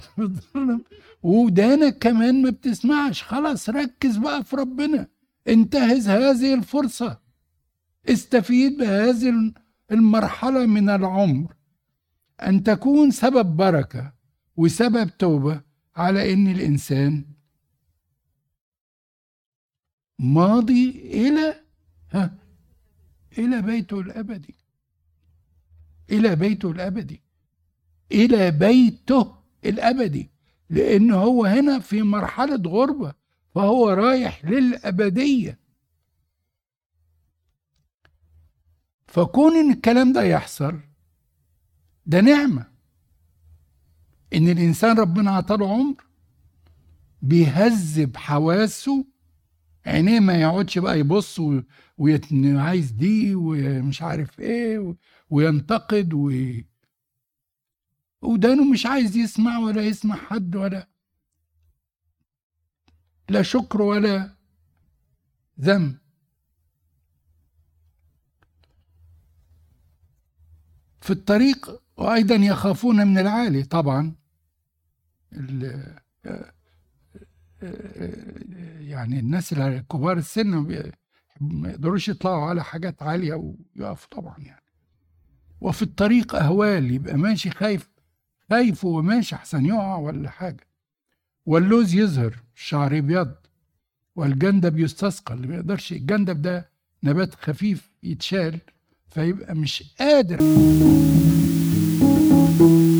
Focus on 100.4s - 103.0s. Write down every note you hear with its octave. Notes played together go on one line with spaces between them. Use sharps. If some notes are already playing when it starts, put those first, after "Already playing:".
Already playing: D#3 D#4
D#2
D#4
G#2 C#4
E3
E3
G#2
G#2 C#4
D#4
E3 C#4
E3 E4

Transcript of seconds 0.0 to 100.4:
ودانك كمان ما بتسمعش. خلاص ركز بقى في ربنا. انتهز هذه الفرصة. استفيد بهذه المرحلة من العمر. أن تكون سبب بركة وسبب توبة على إن الإنسان ماضي إلى إلى بيته الابدي إلى بيته الابدي إلى بيته الابدي لأن هو هنا في مرحلة غربة فهو رايح للأبدية. فكون إن الكلام ده يحصل ده نعمة. إن الإنسان ربنا عطاله عمر بيهذب حواسه عينيه ما يقعدش بقى يبص وعايز دي ومش عارف إيه وينتقد و ودانه مش عايز يسمع ولا يسمع حد ولا لا شكر ولا ذنب. في الطريق وأيضا يخافون من العالي طبعا. يعني الناس الكبار السن ما يقدروش يطلعوا على حاجات عالية ويقفوا طبعا يعني. وفي الطريق أهوال يبقى ماشي خايف خايف وماشي أحسن يقع ولا حاجة. واللوز يظهر الشعر يبيض والجندب يستثقل اللي ما يقدرش الجندب ده نبات خفيف يتشال فيبقى مش قادر